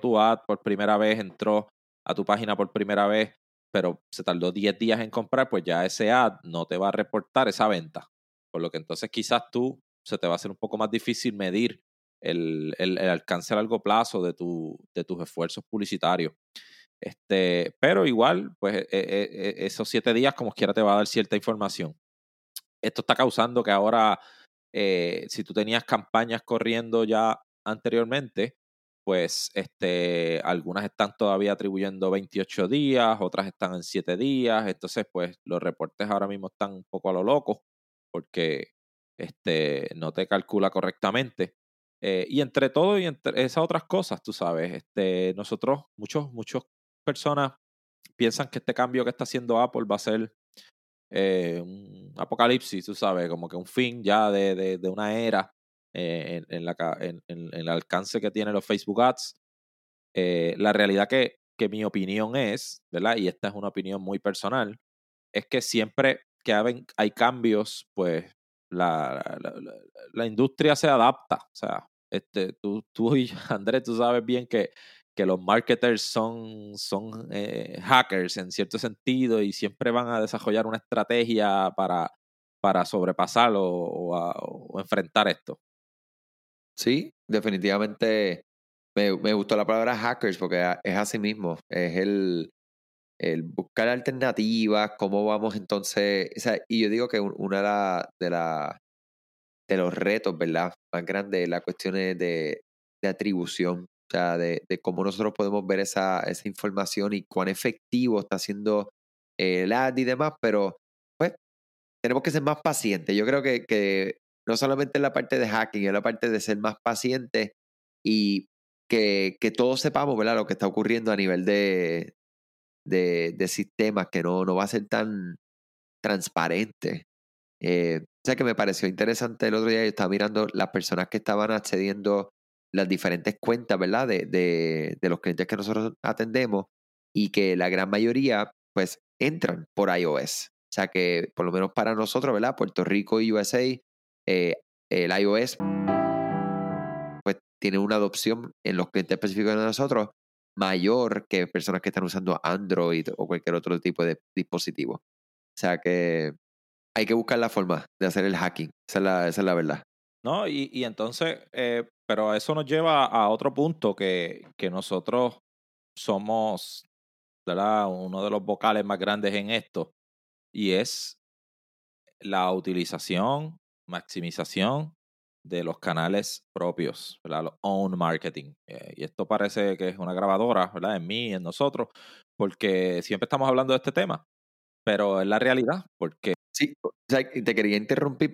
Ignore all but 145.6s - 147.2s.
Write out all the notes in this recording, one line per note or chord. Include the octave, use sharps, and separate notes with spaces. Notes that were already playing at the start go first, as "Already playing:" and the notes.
Already playing: G2 E3
A1 E4 G4
G2 E3
D2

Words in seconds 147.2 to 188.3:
pues, tiene una adopción en los clientes específicos de nosotros mayor que personas que están usando Android o cualquier otro tipo de dispositivo. O sea que hay que buscar la forma de hacer el hacking. Esa es la, esa es la verdad. No, y, y entonces, eh, pero eso nos lleva a otro punto que, que nosotros somos, ¿verdad? Uno de los vocales más grandes en esto. Y es la utilización, maximización de los canales propios, ¿verdad? Los own marketing. Eh, y esto parece que es una grabadora, ¿verdad? En mí, en nosotros, porque siempre estamos hablando de este tema, pero es la realidad, porque... Sí, o te quería interrumpir